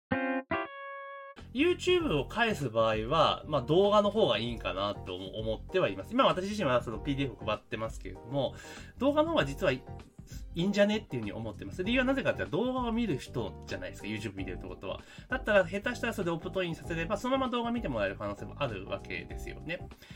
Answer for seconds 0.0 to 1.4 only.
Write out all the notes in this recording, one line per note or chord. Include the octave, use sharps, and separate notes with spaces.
C4 C#4 F4 C5
E4 F4 G4 C#5
C#5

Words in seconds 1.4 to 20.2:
YouTube を返す場合は、まあ、動画の方がいいんかなと思ってはいます。今私自身はその PDF を配ってますけれども、動画の方が実はいいんじゃね？っていうふうに思ってます。理由はなぜかって動画を見る人じゃないですか、YouTube 見てるってことは。だったら、下手したらそれでオプトインさせれば、そのまま動画見てもらえる可能性もあるわけですよね。